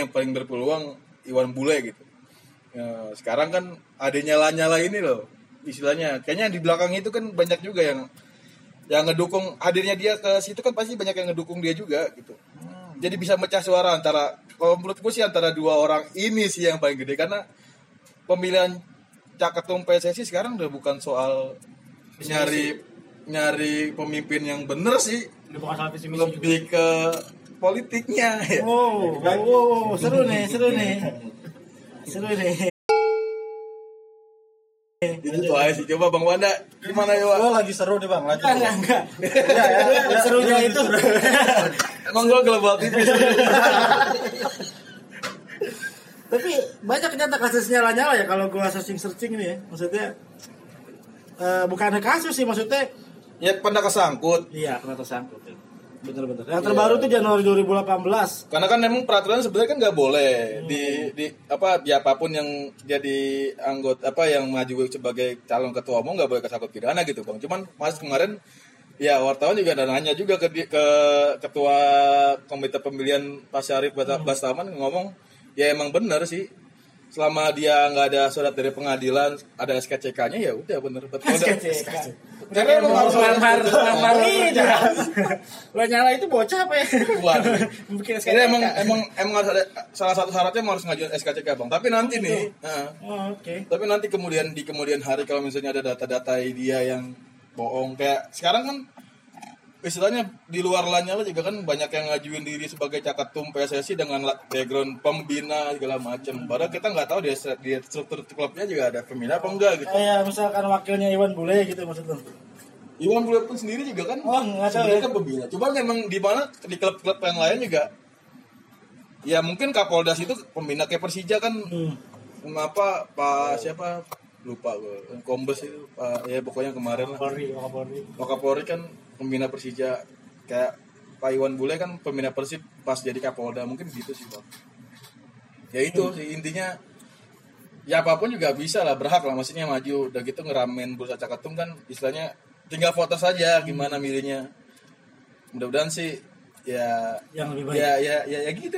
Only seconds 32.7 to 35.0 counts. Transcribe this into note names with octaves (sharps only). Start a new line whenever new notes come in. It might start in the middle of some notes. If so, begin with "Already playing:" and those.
A4 G#5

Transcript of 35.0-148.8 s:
itu tuh aja sih coba bang Wanda gimana ya Wak? Gue lagi seru nih bang, lanjut. enggak enggak Ya, ya, ya. serunya itu emang gue global tipis Tapi banyak ternyata kasusnya Lanyala ya kalau gua searching searching nih ya. Maksudnya eh, bukan ada kasus sih maksudnya Ya pernah kesangkut. iya pernah tersangkut. ya. Bener-bener. Yang terbaru tuh Januari 2018. Karena kan memang peraturan sebenarnya kan nggak boleh di di apa ya apa pun yang jadi anggota apa yang maju sebagai calon ketua umum nggak boleh kesangkut pidana gitu bang. Cuman pas kemarin ya wartawan juga ada nanya juga ke di- ke ketua komite pemilihan Pak Syarif Bas- Bastaman ngomong ya emang benar sih. Selama dia nggak ada surat dari pengadilan ada SKCK-nya ya udah bener betul karena emang harus Lamar lamar iya. Lanyala itu bocah apa ya? Waduh. Bikin Ini emang emang emang harus ada salah satu syaratnya emang harus ngajuin SKCK bang. Tapi nanti nih, heeh. Oh, oke. tapi nanti kemudian di kemudian hari kalau misalnya ada data-data dia yang bohong kayak sekarang kan istilahnya di luar Lanyala juga kan banyak yang ngajuin diri sebagai cakatum PSSI dengan background pembina segala macam. Padahal kita nggak tahu di, di struktur klubnya juga ada pembina apa enggak gitu. Kayak misalkan wakilnya Iwan Bule gitu maksud lu. Iwan Bule pun sendiri juga kan Oh, nggak tahu ya. kan pembina. Cuma memang di mana di klub-klub yang lain juga ya mungkin Kapoldas itu pembina kayak Persija kan Hmm. kenapa Pak siapa lupa gue Kombes itu Pak ya pokoknya kemarin lah Polri, Polri. Wakapolri kan pembina Persija kayak Pak Iwan Bule kan pembina Persib pas jadi Kapolda mungkin gitu sih Pak ya itu sih intinya ya apa pun juga bisa lah berhak lah maksudnya maju udah gitu ngeramen bursa cakatum kan istilahnya tinggal foto saja gimana milihnya mudah-mudahan sih ya Yang lebih baik. ya ya ya, ya gitu